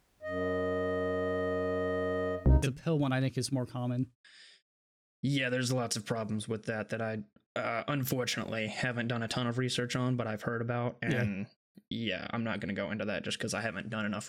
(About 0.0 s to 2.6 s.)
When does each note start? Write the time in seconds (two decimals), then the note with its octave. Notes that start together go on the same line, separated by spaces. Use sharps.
0.23 F#2 D#5
2.46 C2 C#3 D#4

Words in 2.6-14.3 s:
The pill. the pill one I think is more common. Yeah, there's lots of problems with that that I uh, unfortunately haven't done a ton of research on, but I've heard about. And yeah, yeah I'm not going to go into that just because I haven't done enough